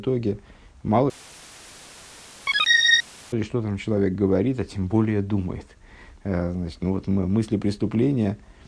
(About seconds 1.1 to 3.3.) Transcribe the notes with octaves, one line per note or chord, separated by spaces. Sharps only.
C#6
G#6
D#6
A#6